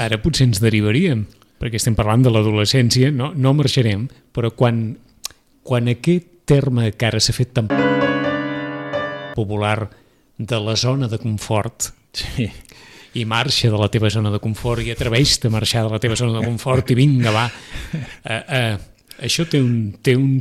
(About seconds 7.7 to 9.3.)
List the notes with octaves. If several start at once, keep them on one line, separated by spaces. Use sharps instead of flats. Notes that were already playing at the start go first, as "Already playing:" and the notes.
Already playing: C#3 G#3 D4 C#5
B4
C#5
D5
D5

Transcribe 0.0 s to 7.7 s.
Ara potser ens derivaríem, perquè estem parlant de l'adolescència, no, no marxarem, però quan, quan aquest terme que ara s'ha fet tan